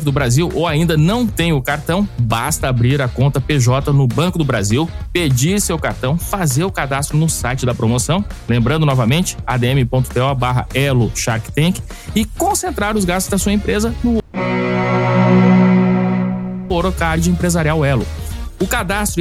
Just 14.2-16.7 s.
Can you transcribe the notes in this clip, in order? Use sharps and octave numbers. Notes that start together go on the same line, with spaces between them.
B2 F#3